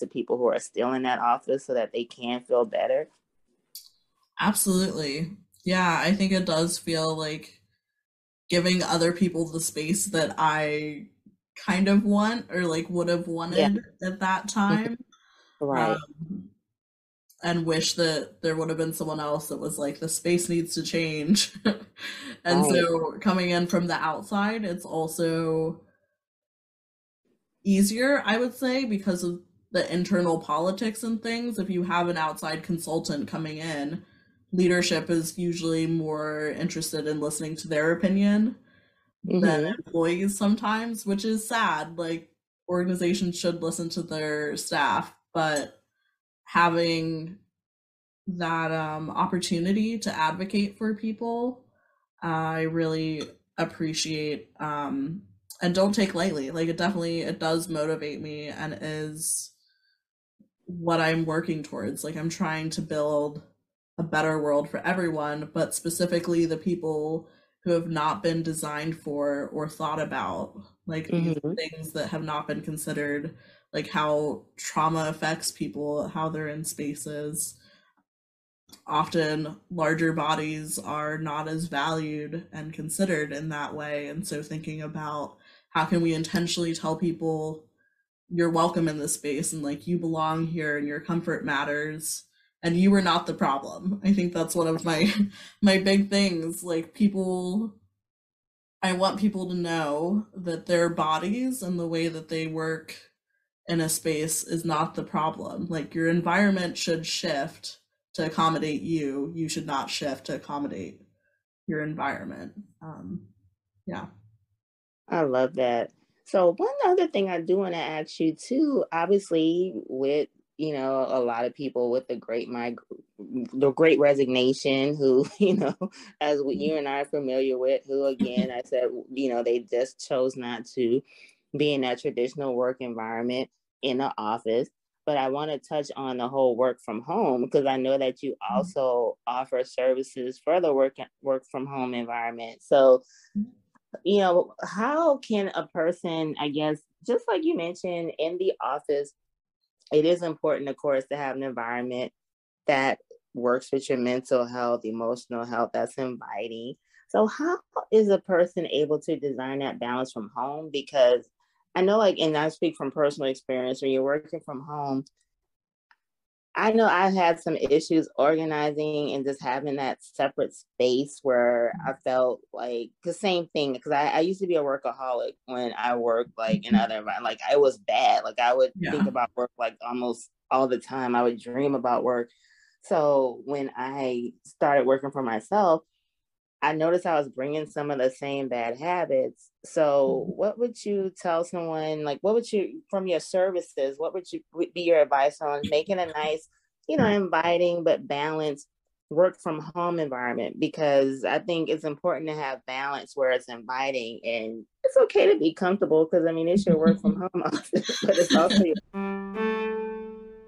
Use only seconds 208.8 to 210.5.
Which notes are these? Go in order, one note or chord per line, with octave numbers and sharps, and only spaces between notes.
G3
A3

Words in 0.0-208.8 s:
to people who are still in that office so that they can feel better? Absolutely. Yeah i think it does feel like giving other people the space that i kind of want or like would have wanted yeah. at that time. Right. Um, and wish that there would have been someone else that was like the space needs to change. And right. so coming in from the outside it's also easier, I would say, because of the internal politics and things, if you have an outside consultant coming in, leadership is usually more interested in listening to their opinion mm-hmm. than employees sometimes, which is sad. Like organizations should listen to their staff, but having that um, opportunity to advocate for people, I really appreciate um, and don't take lightly. Like it definitely it does motivate me and is what I'm working towards. Like I'm trying to build a better world for everyone, but specifically the people who have not been designed for or thought about, like mm-hmm. things that have not been considered, like how trauma affects people, how they're in spaces. Often larger bodies are not as valued and considered in that way. And so thinking about how can we intentionally tell people you're welcome in this space and like you belong here and your comfort matters and you were not the problem. I think that's one of my my big things. Like people I want people to know that their bodies and the way that they work in a space is not the problem. Like your environment should shift to accommodate you. You should not shift to accommodate your environment. Um, yeah. I love that. So one other thing I do want to ask you too, obviously with you know a lot of people with the great my the great resignation who you know as we, you and i are familiar with who again i said you know they just chose not to be in that traditional work environment in the office but i want to touch on the whole work from home because i know that you mm-hmm. also offer services for the work work from home environment so you know how can a person i guess just like you mentioned in the office it is important, of course, to have an environment that works with your mental health, emotional health, that's inviting. So, how is a person able to design that balance from home? Because I know, like, and I speak from personal experience, when you're working from home, I know I've had some issues organizing and just having that separate space where I mm-hmm. felt like the same thing. Because I, I, used to be a workaholic when I worked like in other like I was bad. Like I would yeah. think about work like almost all the time. I would dream about work. So when I started working for myself, I noticed I was bringing some of the same bad habits. So, mm-hmm. what would you tell someone? Like, what would you, from your services, what would you would be your advice on making a nice, you know, inviting but balanced work from home environment? Because I think it's important to have balance where it's inviting and it's okay to be comfortable because I mean, it's your work from home office, but it's also your